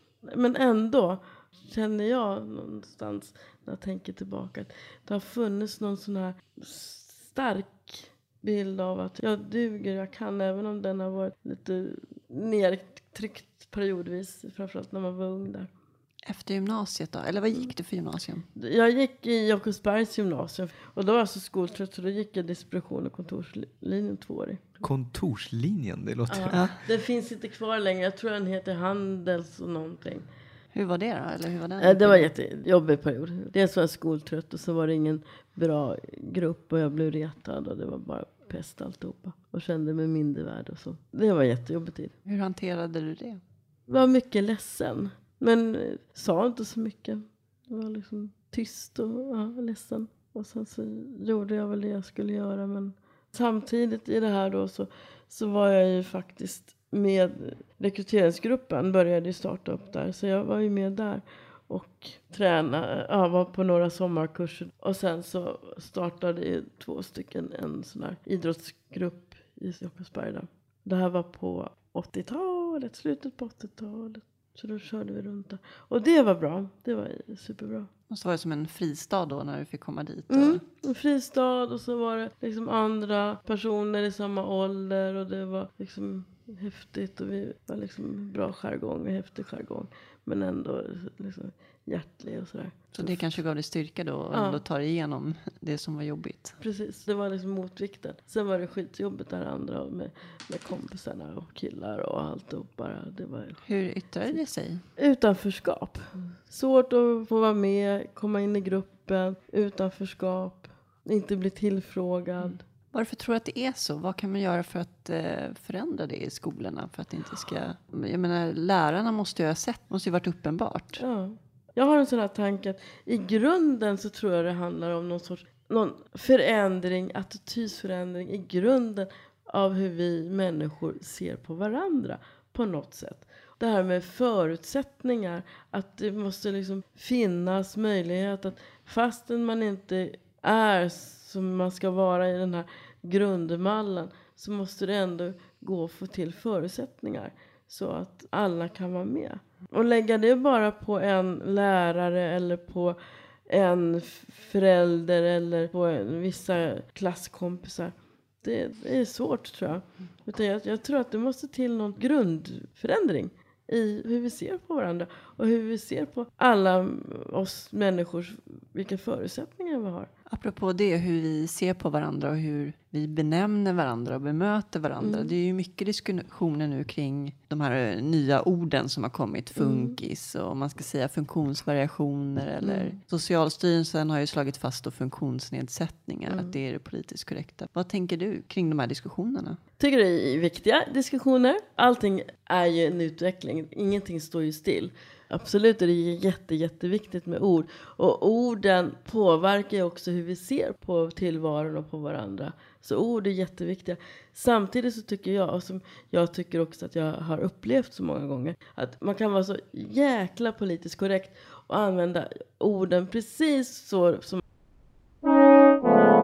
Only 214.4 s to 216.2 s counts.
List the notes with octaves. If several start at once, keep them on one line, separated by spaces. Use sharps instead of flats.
C#4 D#4
C#3 F3 G#3 A3 B3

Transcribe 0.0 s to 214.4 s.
Men ändå känner jag någonstans när jag tänker tillbaka att det har funnits någon sån här stark bild av att jag duger, jag kan även om den har varit lite nedtryckt periodvis, framförallt när man var ung där. Efter gymnasiet då? Eller vad gick du för gymnasium? Jag gick i Jakobsbergs gymnasium och då var jag så skoltrött så då gick jag distribution och kontorslinjen tvåårig. Kontorslinjen, det låter... Ja. Den finns inte kvar längre, jag tror den heter Handels och någonting. Hur var det då? Eller hur var den? Eh, Det var en jättejobbig period. Dels var jag skoltrött och så var det ingen bra grupp och jag blev retad och det var bara pest alltihopa. Och kände mig mindre värd och så. Det var en jättejobbig tid. Hur hanterade du det? var mycket ledsen. Men eh, sa inte så mycket. Det var liksom tyst och ja, ledsen. Och sen så gjorde jag väl det jag skulle göra. Men samtidigt i det här då så, så var jag ju faktiskt med rekryteringsgruppen. Började ju starta upp där. Så jag var ju med där. Och tränade, ja, var på några sommarkurser. Och sen så startade ju två stycken en sån här idrottsgrupp i Jakobsberg. Där. Det här var på 80-talet, slutet på 80-talet. Så då körde vi runt där. Och det var bra. Det var superbra. Och så var det som en fristad då när du fick komma dit? Och... Mm, en fristad och så var det liksom andra personer i samma ålder och det var liksom häftigt och vi var liksom bra jargong och häftig jargong. Men ändå liksom hjärtlig och sådär. Så det kanske gav dig styrka då och Ja. ändå ta igenom det som var jobbigt? Precis, det var liksom motvikten. Sen var det skitjobbigt där andra med, med kompisarna och killar och alltihop bara. Det var Hur yttrade det sig? Utanförskap. Svårt att få vara med, komma in i gruppen, utanförskap, inte bli tillfrågad. Varför tror du att det är så? Vad kan man göra för att eh, förändra det i skolorna? För att det inte ska... Jag menar, lärarna måste ju ha sett, måste ju varit uppenbart. Ja. Jag har en sån här tanke att i grunden så tror jag det handlar om någon sorts någon förändring, attitydsförändring i grunden av hur vi människor ser på varandra på något sätt. Det här med förutsättningar, att det måste liksom finnas möjlighet att fastän man inte är som man ska vara i den här grundmallen så måste det ändå gå att få till förutsättningar så att alla kan vara med. Och lägga det bara på en lärare eller på en förälder eller på vissa klasskompisar. Det, är svårt tror jag. Utan jag. Jag tror att det måste till någon grundförändring i hur vi ser på varandra och hur vi ser på alla oss människor, vilka förutsättningar vi har. Apropå det, hur vi ser på varandra och hur vi benämner varandra och bemöter varandra. Mm. Det är ju mycket diskussioner nu kring de här nya orden som har kommit. Mm. Funkis och man ska säga funktionsvariationer. Mm. Eller Socialstyrelsen har ju slagit fast då funktionsnedsättningar. Mm. Att det är det politiskt korrekta. Vad tänker du kring de här diskussionerna? tycker det är viktiga diskussioner. Allting är ju en utveckling. Ingenting står ju still. Absolut är det jätte, jätteviktigt med ord. Och orden påverkar ju också hur vi ser på tillvaron och på varandra. Så ord är jätteviktiga. Samtidigt så tycker jag, och som jag tycker också att jag har upplevt så många gånger, att man kan vara så jäkla politiskt korrekt och använda orden precis så som